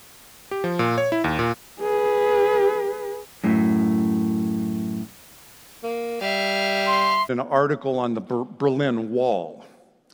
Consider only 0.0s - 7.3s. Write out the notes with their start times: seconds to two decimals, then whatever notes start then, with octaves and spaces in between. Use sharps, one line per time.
0.51 G4
0.64 F3
0.79 A#2
0.98 C#5
1.12 E4
1.24 D#2
1.39 A#2
1.81 G#4 B4
3.44 F#2 A2
5.83 A#3
6.21 G3 E5 F5
6.87 C6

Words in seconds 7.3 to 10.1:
an article on the Berlin Wall.